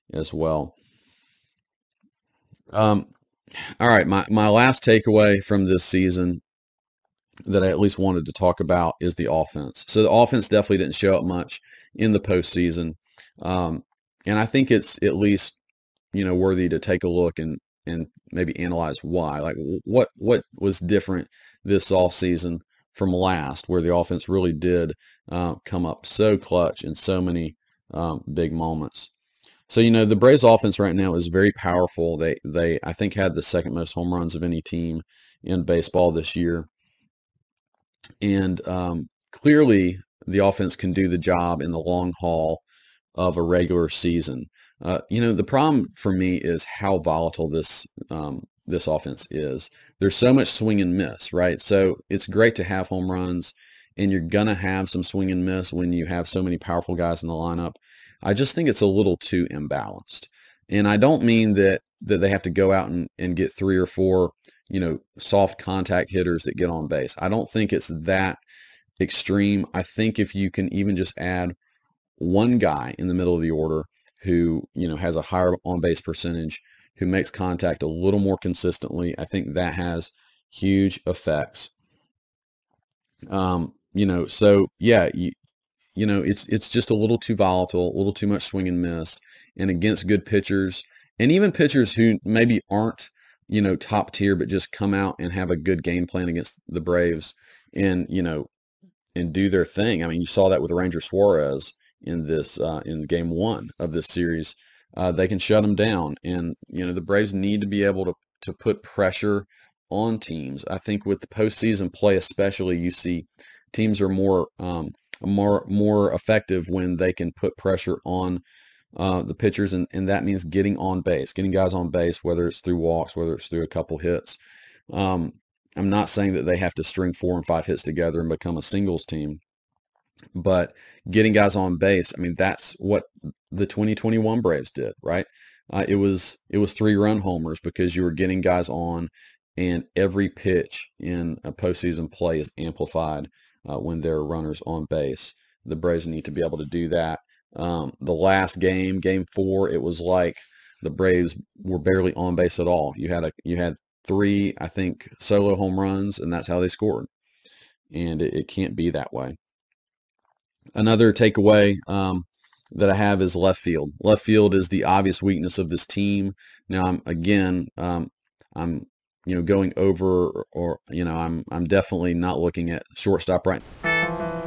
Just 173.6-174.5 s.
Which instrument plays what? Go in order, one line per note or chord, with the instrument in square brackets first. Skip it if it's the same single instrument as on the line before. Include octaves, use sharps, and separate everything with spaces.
[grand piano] E3 [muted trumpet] A4
[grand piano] F3
E3